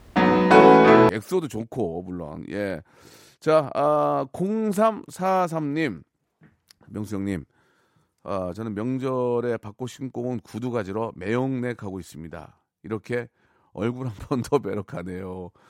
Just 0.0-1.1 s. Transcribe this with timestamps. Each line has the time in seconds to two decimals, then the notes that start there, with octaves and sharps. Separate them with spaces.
0.16 G#2 F#3 B3
0.50 E3 A3 C#4 F#4 B4
0.84 B2 A3 E4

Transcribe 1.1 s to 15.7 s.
엑소도 좋고 물론 예. 자, 아, 0343님 명수 형님 아, 저는 명절에 받고 신고 온 구두 가지러 매형내 가고 있습니다. 이렇게 얼굴 한 번 더 매력하네요.